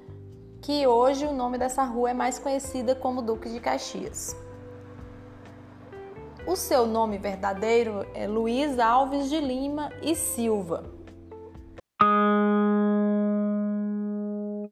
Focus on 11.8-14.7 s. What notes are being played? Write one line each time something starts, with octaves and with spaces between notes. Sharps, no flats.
G#3 D#6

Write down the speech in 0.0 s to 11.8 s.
que hoje o nome dessa rua é mais conhecida como Duque de Caxias. O seu nome verdadeiro é Luiz Alves de Lima e Silva.